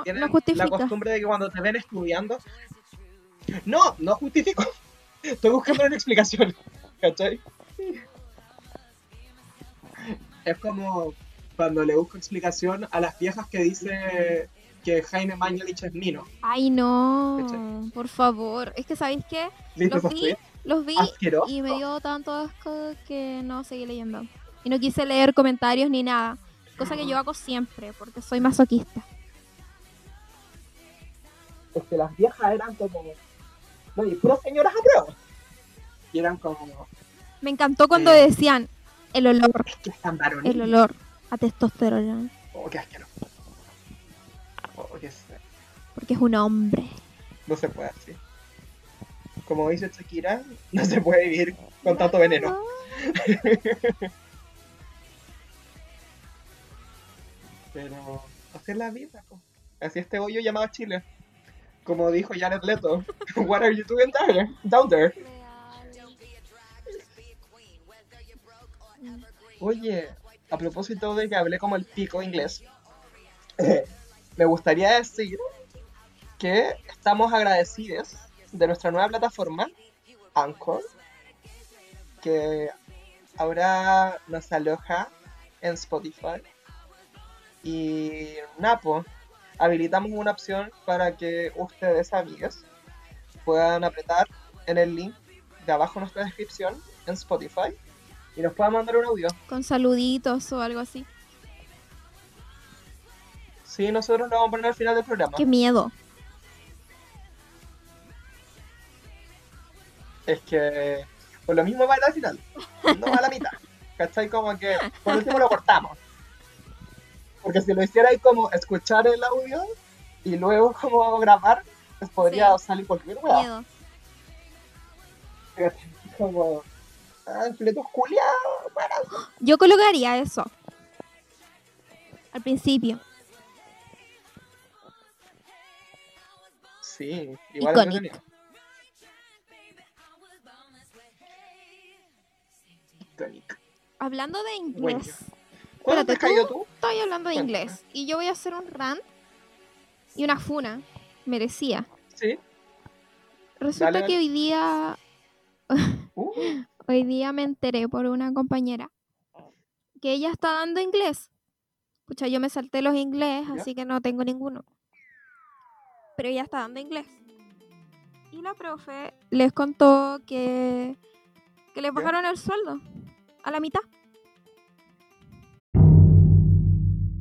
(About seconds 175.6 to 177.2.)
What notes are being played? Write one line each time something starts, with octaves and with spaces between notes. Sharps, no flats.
G1 F#2 D3 D#3